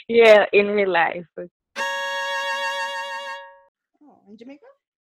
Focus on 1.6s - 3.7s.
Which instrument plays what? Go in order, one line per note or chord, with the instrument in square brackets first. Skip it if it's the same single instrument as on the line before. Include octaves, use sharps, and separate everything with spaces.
[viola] C#5 A#5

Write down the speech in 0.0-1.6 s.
Yeah, in real life.